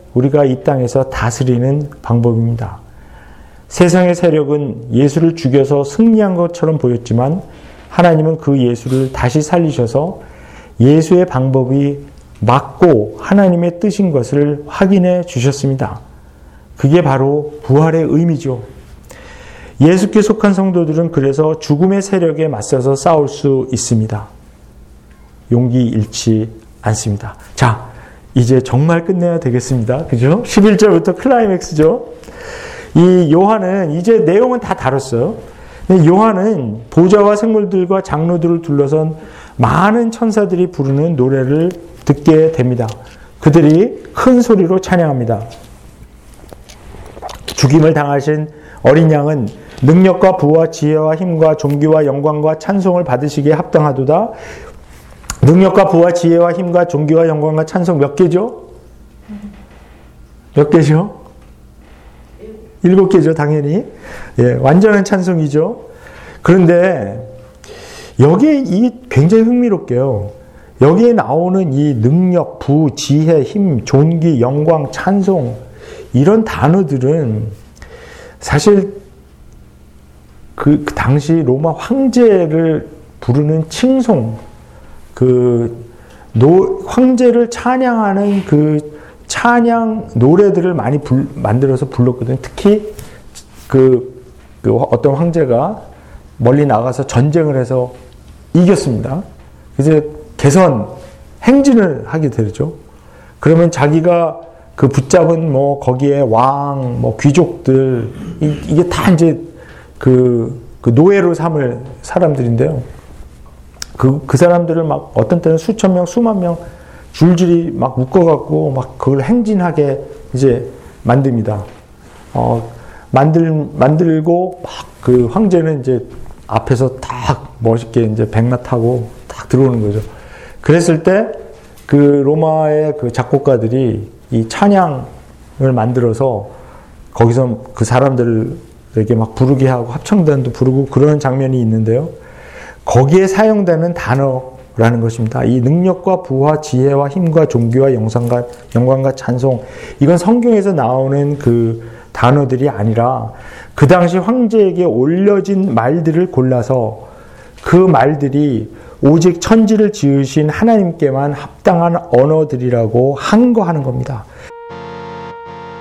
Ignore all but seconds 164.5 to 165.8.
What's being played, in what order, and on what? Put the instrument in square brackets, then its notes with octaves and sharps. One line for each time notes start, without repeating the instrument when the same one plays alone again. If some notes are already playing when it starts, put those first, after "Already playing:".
Already playing: [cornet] A#4
[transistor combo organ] F2 C#3 F3 A3
F2 C#3 F3 A3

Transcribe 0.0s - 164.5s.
우리가 이 땅에서 다스리는 방법입니다. 세상의 세력은 예수를 죽여서 승리한 것처럼 보였지만 하나님은 그 예수를 다시 살리셔서 예수의 방법이 맞고 하나님의 뜻인 것을 확인해 주셨습니다. 그게 바로 부활의 의미죠. 예수께 속한 성도들은 그래서 죽음의 세력에 맞서서 싸울 수 있습니다. 용기 잃지 않습니다. 자, 이제 정말 끝내야 되겠습니다. 그죠? 11절부터 클라이맥스죠. 이 요한은 이제 내용은 다 다뤘어요. 요한은 보좌와 생물들과 장로들을 둘러선 많은 천사들이 부르는 노래를 듣게 됩니다. 그들이 큰 소리로 찬양합니다. 죽임을 당하신 어린 양은 능력과 부와 지혜와 힘과 존귀와 영광과 찬송을 받으시기에 합당하도다. 능력과 부와 지혜와 힘과 존귀와 영광과 찬송 몇 개죠? 몇 개죠? 일곱 개죠, 당연히. 예, 완전한 찬송이죠. 그런데 여기에 이 굉장히 흥미롭게요. 여기에 나오는 이 능력, 부, 지혜, 힘, 존귀, 영광, 찬송 이런 단어들은 사실 그, 그 당시 로마 황제를 부르는 칭송, 그 노, 황제를 찬양하는 그 찬양 노래들을 많이 불, 만들어서 불렀거든요. 특히 그, 그 어떤 황제가 멀리 나가서 전쟁을 해서 이겼습니다. 이제 개선, 행진을 하게 되죠. 그러면 자기가 그 붙잡은 뭐 거기에 왕, 뭐 귀족들, 이, 게다 이제 그, 그 노예로 삼을 사람들인데요. 그, 그 사람들을 막 어떤 때는 수천 명, 수만 명 줄줄이 막 묶어갖고 막 그걸 행진하게 이제 만듭니다. 어, 만들, 만들고 막 그 황제는 이제 앞에서 딱 멋있게 이제 백마 타고 딱 들어오는 거죠. 그랬을 때 그 로마의 그 작곡가들이 이 찬양을 만들어서 거기서 그 사람들을 이렇게 막 부르게 하고 합창단도 부르고 그런 장면이 있는데요. 거기에 사용되는 단어라는 것입니다. 이 능력과 부와 지혜와 힘과 종교와 영상과 영광과 찬송 이건 성경에서 나오는 그 단어들이 아니라 그 당시 황제에게 올려진 말들을 골라서 그 말들이 오직 천지를 지으신 하나님께만 합당한 언어들이라고 한거하는 겁니다.